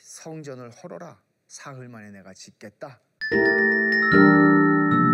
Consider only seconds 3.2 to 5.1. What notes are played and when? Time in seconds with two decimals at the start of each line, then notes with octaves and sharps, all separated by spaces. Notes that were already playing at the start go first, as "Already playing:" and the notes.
3.21 A6
3.32 A3 E4 G4 A#4 A#6
3.45 A6
3.58 A#6
3.72 A#6
3.92 A#6
4.02 E6
4.12 E3 G3 D4 G4 A#4 F6
4.91 C3 F3 A#3 E6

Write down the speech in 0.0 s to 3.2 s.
성전을 헐어라. 사흘 만에 내가 짓겠다.